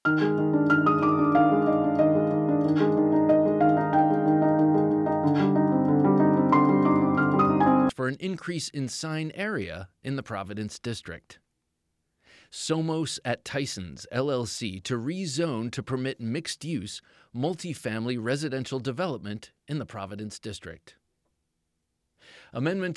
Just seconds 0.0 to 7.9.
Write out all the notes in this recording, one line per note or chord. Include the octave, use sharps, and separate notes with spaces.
D#3 F6
G#3
D#3
D4
D#3 F6
G#3 D#6
D#3 D6
D4
D#3 F5
G#3
D#3 D#5
D4
D#3 D#5
G#3
D#3
D4
D#3
G#3
D#3
D#4
D#3 D#5
G#3
D#3 F5
D#4
D#3 G5
G#3
D#3
D#4
D#3
G#3
D#3
D#4
D3
G3
D#4
C4
D3
G3
D#4
C4
D3 C6
G3
D#4 D6
C4
D3 F6
G3
D#6
D#4
G#5
C4